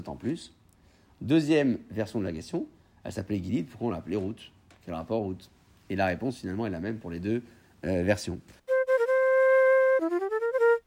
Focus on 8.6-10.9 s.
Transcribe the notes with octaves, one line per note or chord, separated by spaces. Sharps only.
C5
C5
A#4
C5
E4
F4
G4
A4
A#4
C5
A#4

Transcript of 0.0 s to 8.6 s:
en plus. Deuxième version de la question, elle s'appelait Gilit, pourquoi on l'a appelée Route Quel rapport Route Et la réponse finalement est la même pour les deux euh, versions.